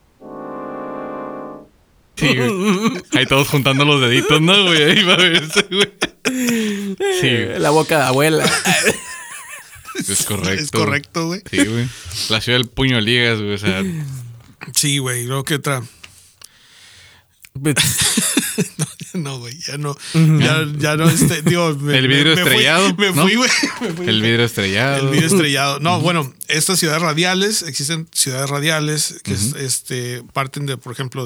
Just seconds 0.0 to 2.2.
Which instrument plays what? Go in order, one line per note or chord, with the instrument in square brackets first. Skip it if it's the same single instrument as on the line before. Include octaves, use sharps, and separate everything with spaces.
[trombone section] D#3 G#3 A3 C4 D4 F#4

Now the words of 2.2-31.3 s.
Sí, güey. Ahí todos juntando los deditos, ¿no, güey? Ahí va a verse, güey. Sí, güey. La boca de abuela. es correcto. Es correcto, güey. Sí, güey. La ciudad del puño de ligas, güey. O sea, Sí, güey. Luego que otra. No, güey, ya no. Ya, ya no, este, digo, me- El vidrio me- me fui- estrellado, Me fui, güey. el vidrio estrellado. El vidrio estrellado. No, bueno, estas ciudades radiales, existen ciudades radiales que es- este, parten de, por ejemplo,